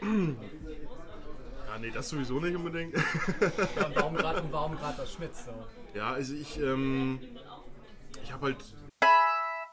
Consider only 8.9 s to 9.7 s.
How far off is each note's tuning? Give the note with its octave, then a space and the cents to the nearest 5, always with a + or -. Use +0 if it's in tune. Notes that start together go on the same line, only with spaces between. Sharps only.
E5 +0 G#5 +10 B5 +0